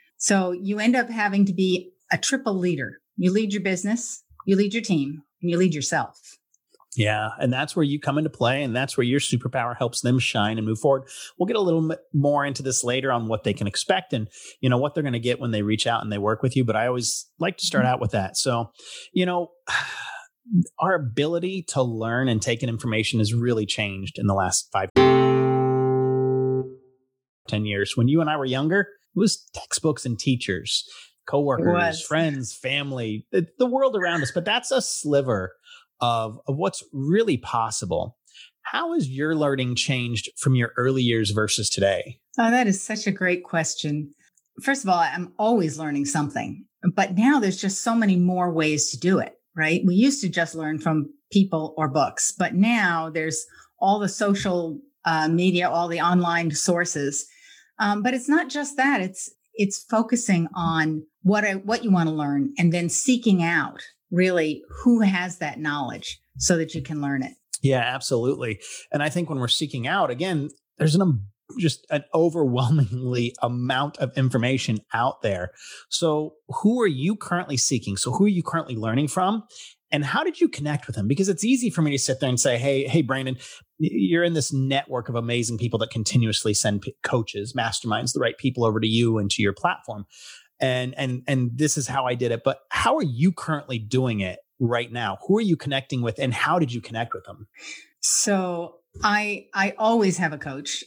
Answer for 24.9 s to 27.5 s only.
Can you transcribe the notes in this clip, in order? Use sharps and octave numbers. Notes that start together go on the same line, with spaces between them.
C3 A3 G4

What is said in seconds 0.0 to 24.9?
So you end up having to be a triple leader. You lead your business, you lead your team, and you lead yourself. Yeah. And that's where you come into play. And that's where your superpower helps them shine and move forward. We'll get a little bit more into this later on what they can expect and, you know, what they're going to get when they reach out and they work with you. But I always like to start mm-hmm. out with that. So, you know, our ability to learn and take in information has really changed in the last five,